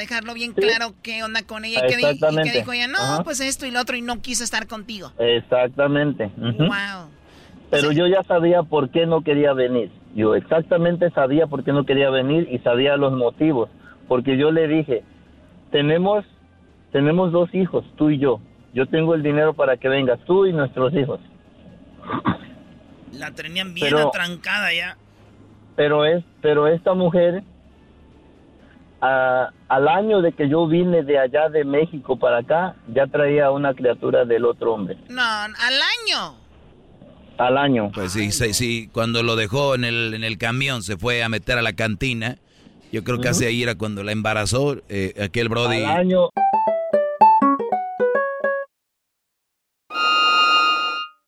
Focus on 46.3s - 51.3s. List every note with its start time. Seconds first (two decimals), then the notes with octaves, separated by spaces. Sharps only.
46.37 G5
46.53 A5
46.67 E5
46.93 D5
47.21 A5
47.42 C#4
47.59 A#4
47.72 F#5
48.00 B4
48.15 C#5
48.44 C#5
49.94 D#6 F6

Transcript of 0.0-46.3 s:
dejarlo bien claro qué onda con ella. Y que, y Exactamente. que dijo ella, no, Ajá. pues esto y lo otro, y no quiso estar contigo. Exactamente. Wow. Pero yo ya sabía por qué no quería venir. Yo exactamente sabía por qué no quería venir y sabía los motivos. Porque yo le dije, tenemos, tenemos dos hijos, tú y yo. Yo tengo el dinero para que vengas tú y nuestros hijos. La tenían bien Pero- atrancada ya. Pero es, pero esta mujer, a- al año de que yo vine de allá de México para acá, ya traía una criatura del otro hombre. No, al año. Al año. Pues sí, sí, sí, cuando lo dejó en el, en el camión, se fue a meter a la cantina. Yo creo que hace ahí era cuando la embarazó, eh, aquel brody, Al año-